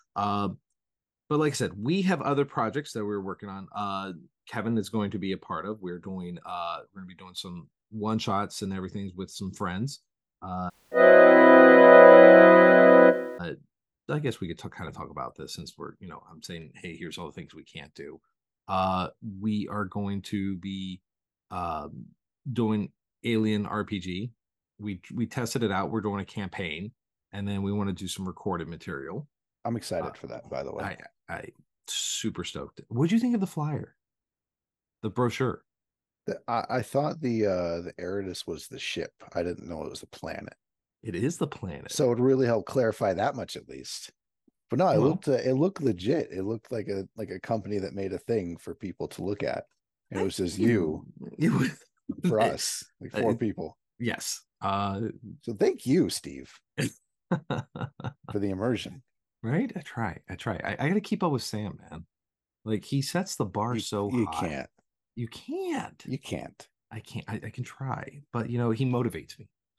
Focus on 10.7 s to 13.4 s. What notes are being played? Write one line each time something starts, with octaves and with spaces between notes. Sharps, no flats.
F#3 C4 E4 B4 D#5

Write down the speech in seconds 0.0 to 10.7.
Uh, but like I said, we have other projects that we're working on. Uh, Kevin is going to be a part of. We're doing uh, we're going to be doing some one shots and everything with some friends.